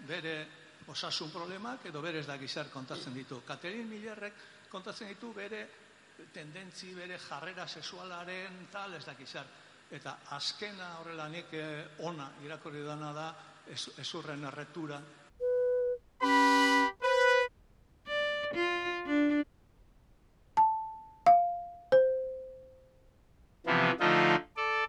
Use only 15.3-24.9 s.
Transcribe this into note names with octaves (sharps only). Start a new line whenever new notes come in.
B4
C#4 G4 B4 B5
B4 C5
D5
F4
D4
A5
F5
C5
C3 E3 F3 B3
D3 F3 A3 D#4 F4 D#5
A4 D5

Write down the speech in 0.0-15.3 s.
bere osasun problemak edo bere ez dakizar kontatzen ditu. Katerin Millerrek kontatzen ditu bere tendentzi, bere jarrera sexualaren tal ez dakizar. Eta azkena horrela nik eh, ona irakorri dana da ez, ezurren erretura